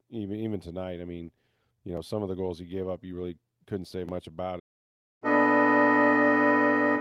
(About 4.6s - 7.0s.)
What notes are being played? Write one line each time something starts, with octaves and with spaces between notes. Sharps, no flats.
A#2 B3 D4 A4 B4 D#5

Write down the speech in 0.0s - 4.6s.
Even even tonight, I mean, you know, some of the goals he gave up, you really couldn't say much about